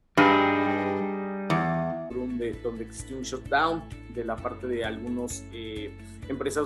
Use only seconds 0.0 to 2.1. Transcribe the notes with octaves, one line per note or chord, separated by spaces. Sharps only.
G2 G3 D#4 G#4
E2